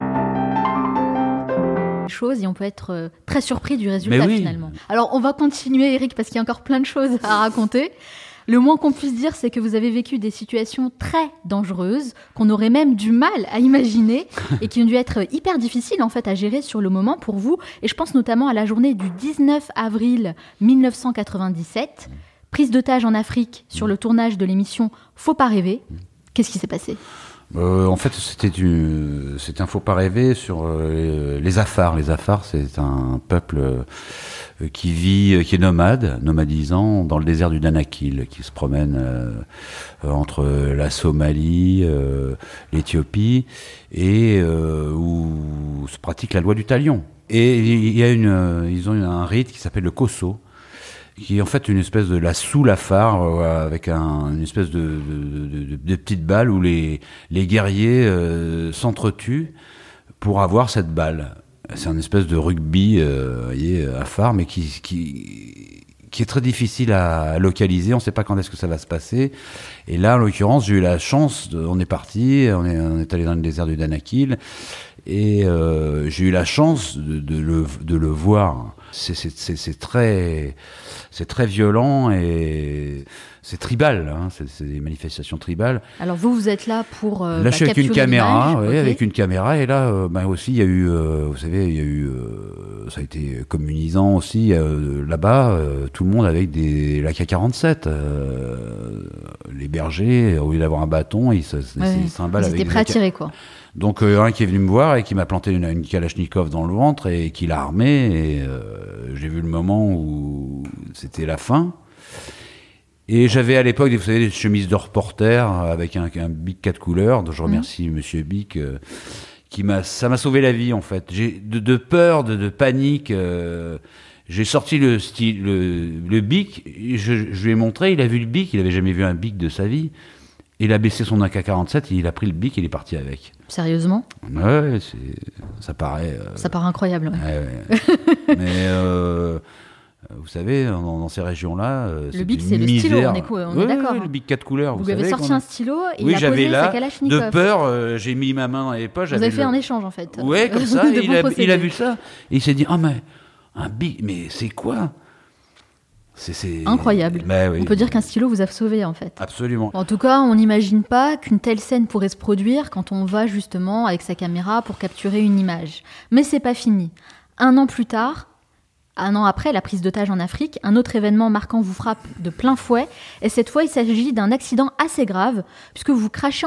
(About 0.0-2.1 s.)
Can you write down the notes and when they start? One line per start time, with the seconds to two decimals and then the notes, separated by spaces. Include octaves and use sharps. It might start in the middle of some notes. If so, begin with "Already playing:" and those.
Already playing: C2 C3
0.15 C2 A5
0.35 C3 G5
0.51 G5
0.55 C3 A5
0.65 C6
0.75 C3 D6
0.85 C6
0.95 C4 A5
1.15 C3 G5
1.36 C3
1.49 C5
1.57 F2
1.63 G4
1.76 F2 G4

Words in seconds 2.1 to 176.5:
choses et on peut être euh, très surpris du résultat oui. finalement. Alors on va continuer Eric parce qu'il y a encore plein de choses à raconter. Le moins qu'on puisse dire, c'est que vous avez vécu des situations très dangereuses, qu'on aurait même du mal à imaginer et qui ont dû être hyper difficiles en fait à gérer sur le moment pour vous. Et je pense notamment à la journée du 19 avril 1997, prise d'otage en Afrique sur le tournage de l'émission Faut pas rêver. Qu'est-ce qui s'est passé? Euh, en fait, c'était du, c'était un faux pas rêver sur euh, les Afars. Les Afars, c'est un peuple euh, qui vit, euh, qui est nomade, nomadisant dans le désert du Danakil, qui se promène entre la Somalie, l'Éthiopie, et où se pratique la loi du talion. Et il y a une, ils ont un rite qui s'appelle le Koso qui est en fait une espèce de la sous la phare euh, avec un, une espèce de, de, de, petite balle où les, les guerriers euh, s'entretuent pour avoir cette balle. C'est un espèce de rugby, euh, à phare, mais qui, qui, est très difficile à localiser. On ne sait pas quand est-ce que ça va se passer. Et là, en l'occurrence, j'ai eu la chance. On est parti, on est, allé dans le désert du Danakil, et j'ai eu la chance de, le, de le voir. C'est- très, c'est très violent et c'est tribal. Hein, c'est des manifestations tribales. Alors vous, vous êtes là pour euh, Là, bah, je suis avec une caméra, ouais, ok. avec une caméra, et là, euh, ben aussi, il y a eu, euh, vous savez, il y a eu, euh, ça a été communisant aussi là-bas, tout le monde avec des l'AK-47, euh, les bergers, au lieu d'avoir un bâton, ils se, Ouais, ils se avec étiez des prêt à tirer quoi. Donc euh, un qui est venu me voir et qui m'a planté une, une Kalachnikov dans le ventre et qui l'a armé et euh, j'ai vu le moment où c'était la fin. Et j'avais à l'époque, vous savez, des chemises de reporter avec un, un bic quatre couleurs, dont je remercie Monsieur Bic, euh, qui m'a, ça m'a sauvé la vie en fait. J'ai de, de peur, de, de panique. euh, j'ai sorti le style, le, le bic, et je, je lui ai montré, il a vu le bic, il avait jamais vu un bic de sa vie. Il a baissé son AK-47, il a pris le bic et il est parti avec. Sérieusement, Ouais, c'est, ça paraît. euh, ça paraît incroyable. ouais. ouais, ouais. Mais vous savez, dans, dans ces régions-là, euh, Le bic, c'est le stylo, on est d'accord, ouais, hein. Le bic quatre couleurs. Vous, avez savez sorti un stylo et Oui, il a posé là, sa Kalachnikov. de peur, euh, j'ai mis ma main dans les poches. Vous avez fait le- un échange en fait. Ouais, comme ça. Il, a, procédés. il a vu ça. Et il s'est dit, ah mais un bic, mais c'est quoi? C'est, c'est- Incroyable. Bah oui. On peut dire qu'un stylo vous a sauvé en fait. Absolument. En tout cas, on n'imagine pas qu'une telle scène pourrait se produire quand on va justement avec sa caméra pour capturer une image. Mais c'est pas fini. Un an plus tard, un an après la prise d'otage en Afrique, un autre événement marquant vous frappe de plein fouet. Et cette fois, il s'agit d'un accident assez grave, puisque vous crachez